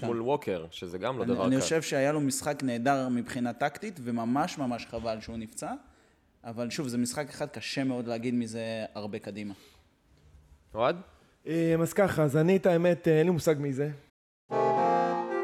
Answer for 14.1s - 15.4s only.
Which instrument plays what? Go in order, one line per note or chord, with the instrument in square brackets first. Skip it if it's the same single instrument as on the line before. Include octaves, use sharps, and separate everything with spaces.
[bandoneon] C3 D#3 A3 [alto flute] G#5
[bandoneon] F3 A#3 C4
[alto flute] F4 [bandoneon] G4